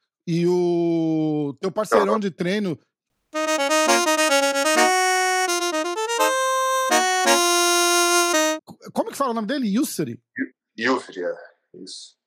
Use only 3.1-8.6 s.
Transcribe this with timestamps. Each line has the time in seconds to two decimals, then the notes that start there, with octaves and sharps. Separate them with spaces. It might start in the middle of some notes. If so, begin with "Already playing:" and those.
3.35 D#4
3.47 D#4
3.58 C#4
3.70 D#4
3.88 A#3 C#4 F4
4.06 D#4
4.17 D#4
4.30 C#4
4.41 C#4
4.53 C#4
4.65 D#4
4.77 A#3 D#4 F#4
5.48 F4
5.60 F4
5.72 D#4
5.84 F4
5.96 A4
6.07 A#4
6.19 D#4 A4 C5
6.91 A#3 D#4 F#4
7.26 A#3 C#4 F4
8.33 D#4